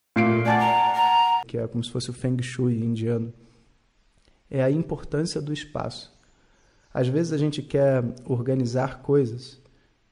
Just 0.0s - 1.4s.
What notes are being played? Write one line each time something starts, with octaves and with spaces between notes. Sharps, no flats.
A#2 A3 C7 D7
D5 F#5 G#5 A5 A6
A#5
A#5